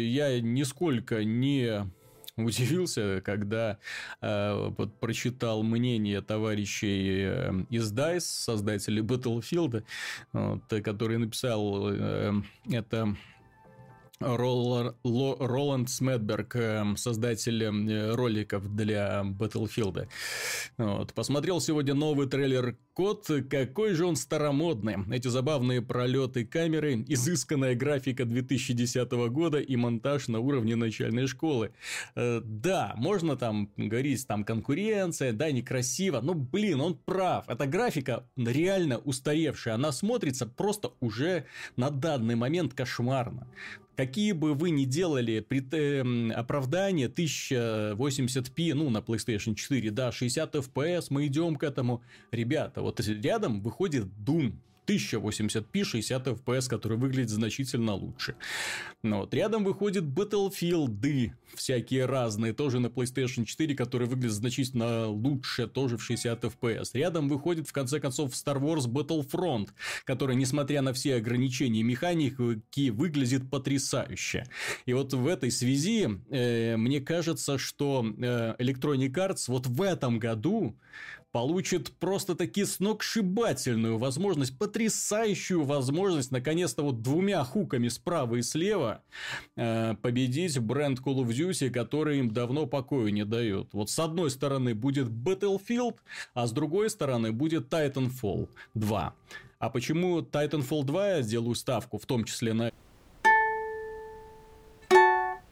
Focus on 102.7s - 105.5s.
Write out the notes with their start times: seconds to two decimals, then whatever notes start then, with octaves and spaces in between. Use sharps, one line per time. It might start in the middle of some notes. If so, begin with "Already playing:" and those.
103.25 A4
104.91 F#4 A5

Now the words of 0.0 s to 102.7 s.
я нисколько не удивился, когда э, вот, прочитал мнение товарищей э, из DICE, создателей Battlefield, вот, который написал э, это Роланд Сметберг, эм, создатель эм, роликов для Battlefield. Вот. Посмотрел сегодня новый трейлер Код, какой же он старомодный. Эти забавные пролеты камеры, изысканная графика 2010 года и монтаж на уровне начальной школы. Э, да, можно там говорить, там конкуренция, да, некрасиво, но, блин, он прав. Эта графика реально устаревшая, она смотрится просто уже на данный момент кошмарно. Какие бы вы ни делали пред, э, оправдания 1080p, ну, на PlayStation 4, да, 60 FPS, мы идем к этому. Ребята, вот рядом выходит Doom 1080p 60 FPS, который выглядит значительно лучше. Но вот рядом выходит Battlefield всякие разные, тоже на PlayStation 4, которые выглядят значительно лучше, тоже в 60 FPS. Рядом выходит, в конце концов, Star Wars Battlefront, который, несмотря на все ограничения механики, выглядит потрясающе. И вот в этой связи э, мне кажется, что э, Electronic Arts вот в этом году получит просто-таки сногсшибательную возможность, потрясающую возможность, наконец-то вот двумя хуками справа и слева э, победить бренд Call of Duty, который им давно покоя не дает. Вот с одной стороны будет Battlefield, а с другой стороны будет Titanfall 2. А почему Titanfall 2 я сделаю ставку, в том числе на